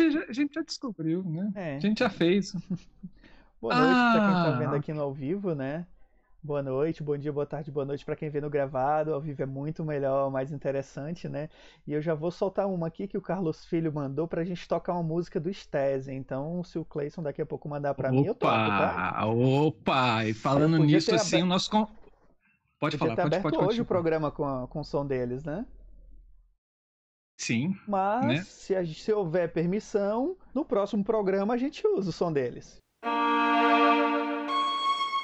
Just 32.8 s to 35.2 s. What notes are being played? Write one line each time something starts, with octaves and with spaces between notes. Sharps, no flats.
A#3 D4
C#6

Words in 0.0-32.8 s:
A gente, já, a gente já descobriu, né? É. A gente já fez. boa noite ah. para quem está vendo aqui no ao vivo, né? Boa noite, bom dia, boa tarde, boa noite para quem vê no gravado. Ao vivo é muito melhor, mais interessante, né? E eu já vou soltar uma aqui que o Carlos Filho mandou pra gente tocar uma música do Stese. Então, se o Cleison daqui a pouco mandar para mim, eu toco, tá? Opa! E falando nisso, assim, o nosso. Pode Podia falar, ter pode, aberto pode, hoje o programa com, a, com o som deles, né? Sim. Mas né? se, a, se houver permissão, no próximo programa a gente usa o som deles.